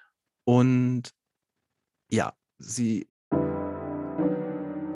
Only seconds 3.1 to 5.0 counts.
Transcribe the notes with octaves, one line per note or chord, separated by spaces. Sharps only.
F2 D3 G3 B3 E4
D#3 F#3 B3 D4